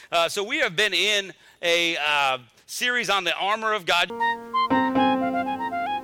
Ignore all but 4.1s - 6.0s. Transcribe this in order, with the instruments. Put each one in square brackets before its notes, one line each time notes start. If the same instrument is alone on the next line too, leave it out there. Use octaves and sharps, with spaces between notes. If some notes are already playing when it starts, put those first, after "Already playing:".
Already playing: [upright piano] A#3
[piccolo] A#5
C6
[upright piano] C4 [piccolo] A#5
[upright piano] C4 [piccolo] G#5
[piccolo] F5
F5
G#5
A#5
F5
G#5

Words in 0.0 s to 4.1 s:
Uh, so we have been in a uh, series on the armor of God.